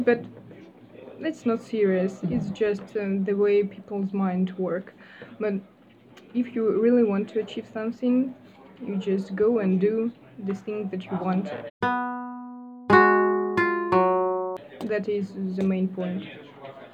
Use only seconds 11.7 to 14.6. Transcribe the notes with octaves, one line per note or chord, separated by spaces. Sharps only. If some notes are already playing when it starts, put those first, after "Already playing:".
B3
G#3 F#4
F4
F#3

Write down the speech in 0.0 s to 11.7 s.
but that's not serious. It's just um, the way people's mind work. But if you really want to achieve something, you just go and do the thing that you want.